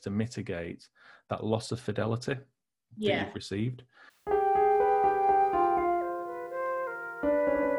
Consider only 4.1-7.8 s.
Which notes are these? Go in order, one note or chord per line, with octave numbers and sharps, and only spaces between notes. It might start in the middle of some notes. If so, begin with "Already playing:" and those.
G#4
G4 G5
G#4
B4
G4
G4
F4
F4 F5
C5
B4
C5
A#4
D4 B4
C#4
D4
C#4